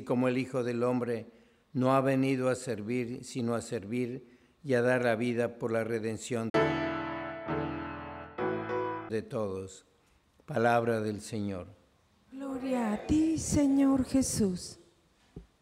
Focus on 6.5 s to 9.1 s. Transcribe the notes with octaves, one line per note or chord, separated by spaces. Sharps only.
E1 E2 D3 E4 A4
E1 E2 D3
A1 A2 E3 F#4 B4
F#4 B4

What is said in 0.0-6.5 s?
como el Hijo del Hombre no ha venido a servir, sino a servir y a dar la vida por la redención